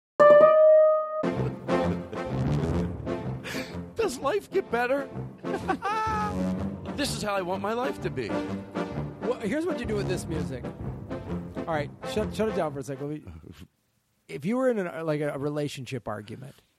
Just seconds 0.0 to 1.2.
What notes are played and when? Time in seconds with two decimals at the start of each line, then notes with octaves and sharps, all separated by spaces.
0.20 D5
0.30 D5
0.41 D#5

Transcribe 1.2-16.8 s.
Life get better? this is how I want my life to be. Well, here's what you do with this music. All right, shut shut it down for a second. If you were in an, like a relationship argument,